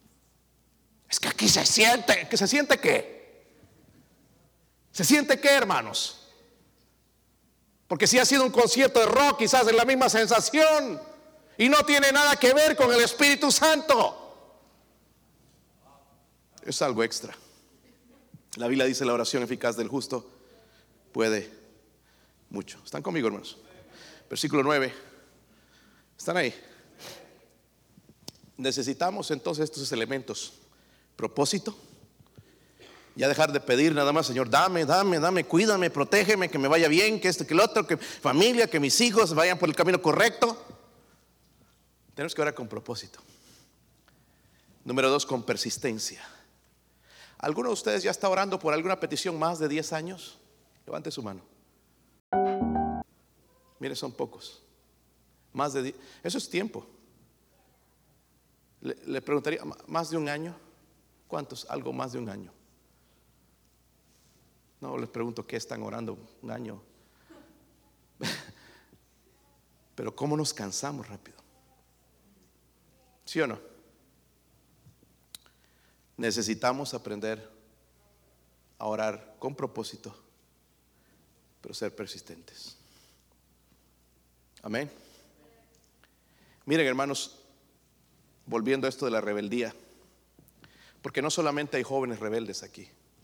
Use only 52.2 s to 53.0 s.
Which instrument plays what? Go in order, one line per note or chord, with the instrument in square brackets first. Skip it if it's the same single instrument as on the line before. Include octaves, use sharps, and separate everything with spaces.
[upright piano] G3 F#5
D#2
G5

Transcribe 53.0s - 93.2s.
Mire, son pocos. Más de 10. Eso es tiempo. Le, le preguntaría, ¿más de un año? ¿Cuántos? Algo más de un año. No, les pregunto qué están orando un año. Pero ¿cómo nos cansamos rápido? ¿Sí o no? Necesitamos aprender a orar con propósito, pero ser persistentes. Amén. Miren, hermanos, volviendo a esto de la rebeldía, porque no solamente hay jóvenes rebeldes aquí,